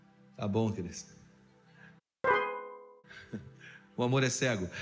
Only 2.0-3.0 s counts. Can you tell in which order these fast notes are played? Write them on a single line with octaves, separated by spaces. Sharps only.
C5 B4 G#4 C6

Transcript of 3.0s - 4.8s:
O amor é cego.